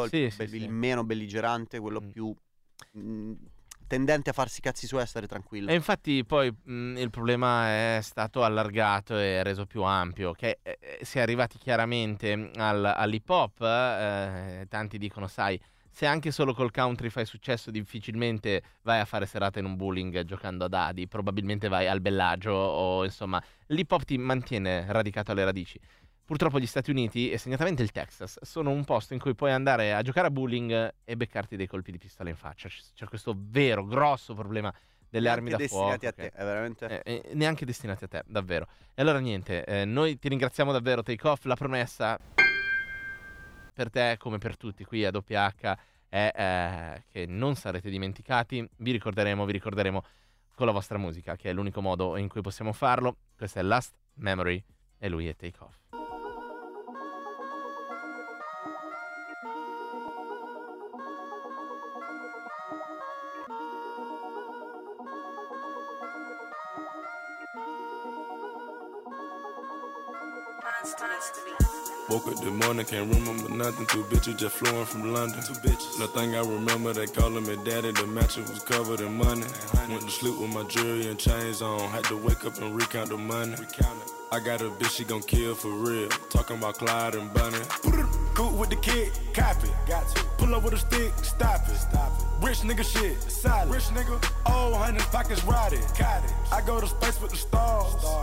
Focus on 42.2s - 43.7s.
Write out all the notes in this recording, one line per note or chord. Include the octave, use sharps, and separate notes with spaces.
G6 C7 D7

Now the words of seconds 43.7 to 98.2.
per te, come per tutti qui a WH, è eh, che non sarete dimenticati. Vi ricorderemo, vi ricorderemo con la vostra musica, che è l'unico modo in cui possiamo farlo. Questo è Last Memory e lui è Take Off. Woke up this morning, can't remember nothing. Two bitches just flowing from London. Two bitches. Nothing I remember, they calling me daddy. The mattress was covered in money. Went to sleep with my jewelry and chains on. Had to wake up and recount the money. I got a bitch, she gon' kill for real. Talking about Clyde and Bunny. Cool with the kid, copy. Got to. Pull up with a stick, stop it. Stop it. Rich nigga shit, solid. Rich nigga, old hundred pockets rotted. Got it. I go to space with the stars.